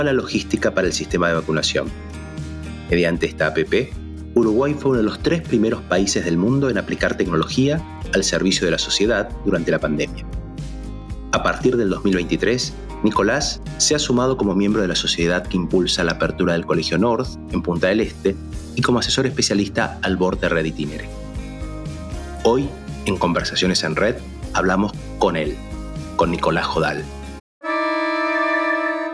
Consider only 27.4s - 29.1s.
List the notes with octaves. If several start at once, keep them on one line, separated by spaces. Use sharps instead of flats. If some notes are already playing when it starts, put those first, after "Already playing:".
D#4 E4 D5 E5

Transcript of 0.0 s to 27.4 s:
la logística para el sistema de vacunación. Mediante esta APP, Uruguay fue uno de los tres primeros países del mundo en aplicar tecnología al servicio de la sociedad durante la pandemia. A partir del 2023, Nicolás se ha sumado como miembro de la sociedad que impulsa la apertura del Colegio North en Punta del Este y como asesor especialista al borde Red Itinere. Hoy, en Conversaciones en Red, hablamos con él, con Nicolás Jodal